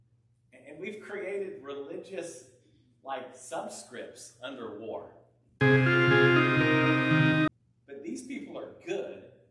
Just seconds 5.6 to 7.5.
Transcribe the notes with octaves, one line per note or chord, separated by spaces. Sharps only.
C3 G#4
F4
C3 G#4
D#4
C3 A#4
D#4
D#3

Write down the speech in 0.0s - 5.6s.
And we've created religious, like, subscripts under war.